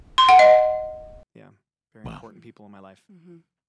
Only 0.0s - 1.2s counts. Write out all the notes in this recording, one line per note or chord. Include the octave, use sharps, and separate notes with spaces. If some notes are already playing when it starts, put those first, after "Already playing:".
C6
F#5
D#5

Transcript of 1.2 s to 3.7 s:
Yeah, very Wow. important people in my life. Mhm.